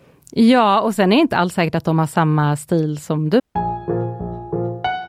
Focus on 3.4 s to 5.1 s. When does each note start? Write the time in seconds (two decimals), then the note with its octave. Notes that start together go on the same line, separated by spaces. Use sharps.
3.55 A#1 G#5
3.88 A#2 F3
4.20 A#1
4.52 A#2 F3
4.84 F#5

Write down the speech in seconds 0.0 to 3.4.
Ja, och sen är det inte alls säkert att de har samma stil som du